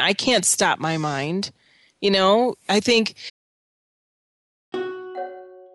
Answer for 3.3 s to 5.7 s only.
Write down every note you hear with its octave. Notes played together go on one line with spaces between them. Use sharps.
F#4
C#5 F#5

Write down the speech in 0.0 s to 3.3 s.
I can't stop my mind. You know, I think